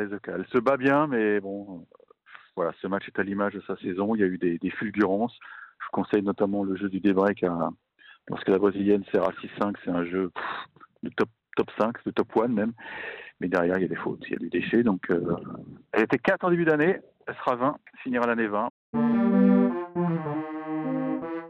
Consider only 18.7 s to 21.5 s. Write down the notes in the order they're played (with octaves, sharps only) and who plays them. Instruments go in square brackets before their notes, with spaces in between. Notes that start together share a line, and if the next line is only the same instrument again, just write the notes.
[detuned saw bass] D3 [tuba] A#3
[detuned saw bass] G3
[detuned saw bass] G3 [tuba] B3
[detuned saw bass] F3
F3
E3
D#3
D3
D#3
[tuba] C4
[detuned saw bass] E3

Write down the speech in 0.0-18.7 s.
les ocas. Elle se bat bien, mais bon, voilà, ce match est à l'image de sa saison. Il y a eu des, des fulgurances. Je conseille notamment le jeu du débreak à, lorsque la brésilienne sert à 6-5, c'est un jeu pff, de top, top 5, de top 1 même. Mais derrière, il y a des fautes, il y a du déchet. Donc, euh, elle était 4 en début d'année, elle sera 20, finira l'année 20,